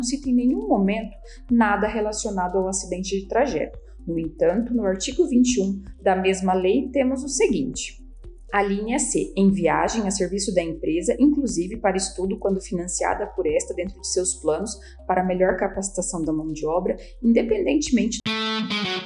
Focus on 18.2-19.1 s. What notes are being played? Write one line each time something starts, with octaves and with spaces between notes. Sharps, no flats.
A3
G#3
F#3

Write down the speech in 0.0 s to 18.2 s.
cita em nenhum momento nada relacionado ao acidente de trajeto. No entanto, no artigo 21 da mesma lei, temos o seguinte: a linha C, em viagem a serviço da empresa, inclusive para estudo quando financiada por esta dentro de seus planos para melhor capacitação da mão de obra, independentemente